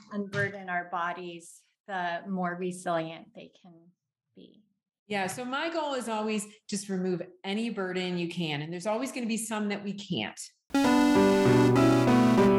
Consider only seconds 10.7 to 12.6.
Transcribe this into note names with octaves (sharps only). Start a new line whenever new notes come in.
C#4
B3 D4
G3
B2
C#4 E4
A3 B3
G3 G#3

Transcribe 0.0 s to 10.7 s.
unburden our bodies the more resilient they can be yeah. So my goal is always just remove any burden you can. And there's always going to be some that we can't,